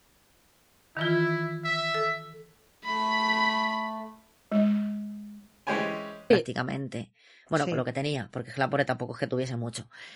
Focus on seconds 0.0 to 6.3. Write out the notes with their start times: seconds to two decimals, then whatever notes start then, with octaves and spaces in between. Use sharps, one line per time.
0.97 D#3 E3 E4 F4
1.64 E5
1.94 A4
2.85 A3 B5
4.52 G#3
5.67 E3 G#3 C#4 G4 C5 G#5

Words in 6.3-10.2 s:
prácticamente. Bueno, Sí. con lo que tenía, porque la pobre tampoco es que tuviese mucho.